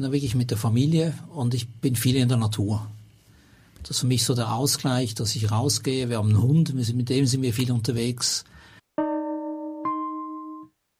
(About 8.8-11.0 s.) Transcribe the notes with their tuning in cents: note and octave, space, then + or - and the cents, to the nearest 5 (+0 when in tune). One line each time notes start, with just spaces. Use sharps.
D#4 +0 D5 +0 A#5 -45
D#4 +0 C6 +0